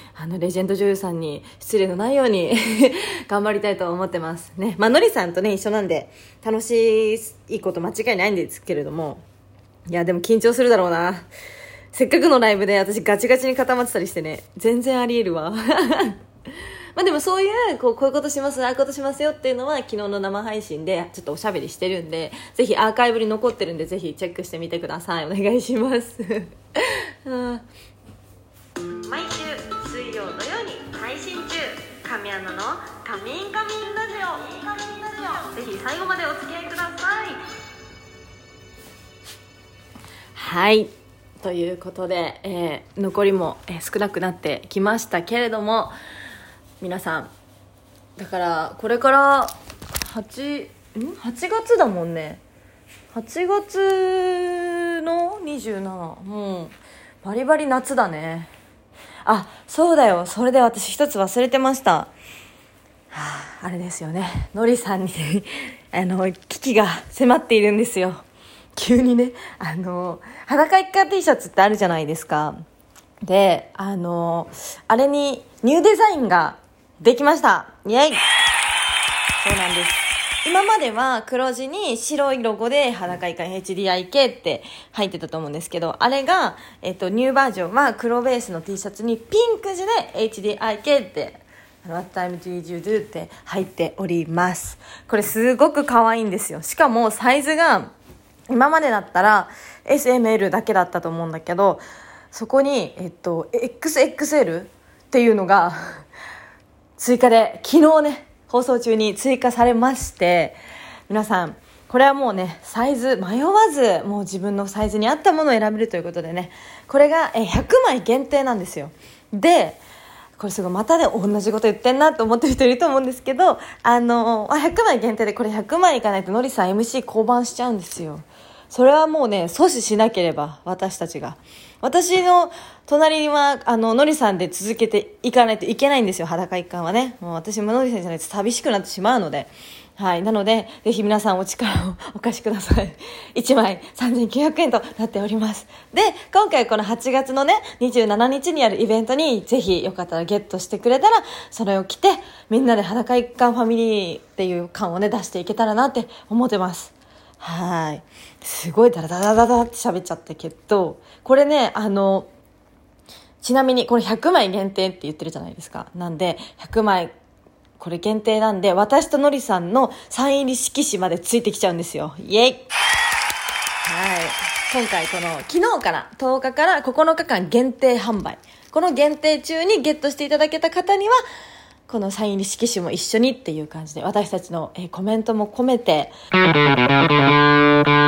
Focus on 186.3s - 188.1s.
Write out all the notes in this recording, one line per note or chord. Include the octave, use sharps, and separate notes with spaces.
F#3
E3
D3
C#3
B2
C#3
E3
D3
C#3
D3
D3